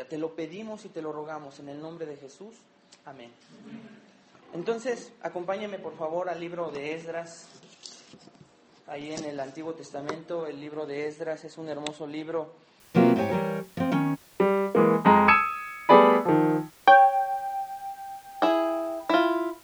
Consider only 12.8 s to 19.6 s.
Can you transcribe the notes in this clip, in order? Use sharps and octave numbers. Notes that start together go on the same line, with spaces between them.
C3 F#3 A#3 B3 F4
G#2 E4 G4 C#5 G#5
E3 G3 A#4 C#5
F3 C4
D#3 C#4
G3
E3 G#3 A#3
F2 G#3 A#5
D#6 E6 G#6 C#7 D#7 E7
G3 A3 B3 G#4 D5 B5
D#3 F3
C#5 G5
E4 G#4
E4 F4